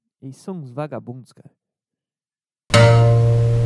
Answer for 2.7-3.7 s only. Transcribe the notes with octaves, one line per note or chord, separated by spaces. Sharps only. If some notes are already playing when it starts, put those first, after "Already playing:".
A#2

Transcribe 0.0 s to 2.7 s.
Eles são uns vagabundos, cara.